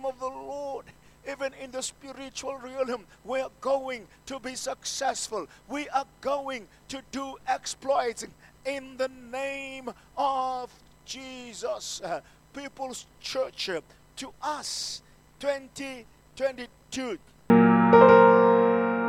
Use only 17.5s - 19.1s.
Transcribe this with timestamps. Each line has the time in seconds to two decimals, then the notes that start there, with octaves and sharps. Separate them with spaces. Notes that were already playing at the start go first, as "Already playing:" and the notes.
Already playing: A#2 F#3 A#3 A#4
17.93 A#4
18.01 C5
18.09 A#4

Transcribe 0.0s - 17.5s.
of the Lord. Even in the spiritual realm, we are going to be successful. We are going to do exploits in the name of Jesus. People's Church, to us, 2022,